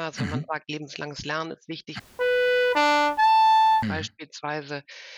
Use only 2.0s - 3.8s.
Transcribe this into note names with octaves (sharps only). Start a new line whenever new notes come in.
B4
D4
A5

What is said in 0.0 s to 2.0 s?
Also man mhm. sagt, lebenslanges Lernen ist wichtig.